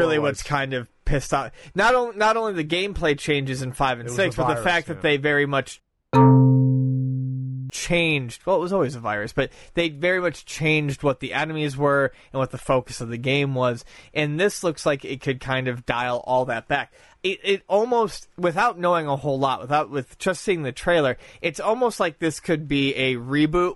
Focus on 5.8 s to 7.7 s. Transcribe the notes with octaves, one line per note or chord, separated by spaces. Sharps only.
C3 C4 A4 A#5 D6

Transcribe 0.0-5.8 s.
really was- what's kind of pissed off. Not only not only the gameplay changes in five and It was six, the but the virus, fact yeah. that they very much